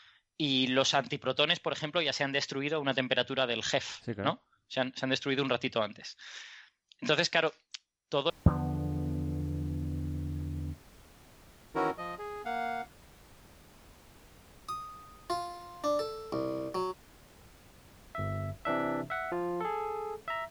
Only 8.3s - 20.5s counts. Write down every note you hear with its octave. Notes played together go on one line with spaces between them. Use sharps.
E2 D3 F3 B3
D#3 E3 C#4 E4 F#4 A#4
F3 D#5
G#4
A#3 F5 F#5
D#6
F4
D4
A4
C2
F#3
G1 E5
C3 E3 D4 E5
E5 F#5
F3 F4
G#4 A4
E5 A#5